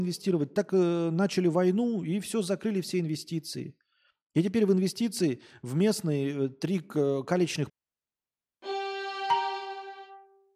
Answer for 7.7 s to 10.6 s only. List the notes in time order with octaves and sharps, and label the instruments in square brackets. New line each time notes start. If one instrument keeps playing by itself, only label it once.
[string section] G4
[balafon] A#5